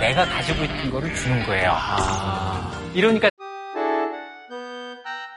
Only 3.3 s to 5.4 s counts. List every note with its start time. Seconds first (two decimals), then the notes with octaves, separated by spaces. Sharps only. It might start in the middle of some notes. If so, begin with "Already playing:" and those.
3.40 G4 D#6
3.75 D4 E4 F#4 G#4 A4 A5
4.12 F#5
4.50 B3 G6
5.05 G5 A#5 E6 F#6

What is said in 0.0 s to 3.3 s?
내가 가지고 있던 거를 주는 거예요. 이러니까